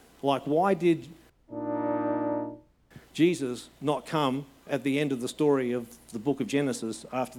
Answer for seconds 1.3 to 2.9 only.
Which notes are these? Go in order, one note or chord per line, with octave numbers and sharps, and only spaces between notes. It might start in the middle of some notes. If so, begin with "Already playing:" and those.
A#2 D4 D#4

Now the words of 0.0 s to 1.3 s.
Like, why did